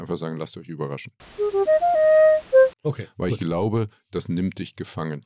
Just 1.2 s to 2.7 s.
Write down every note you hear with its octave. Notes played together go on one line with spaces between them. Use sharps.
G#4
G4
D#5
F5
D#5
C5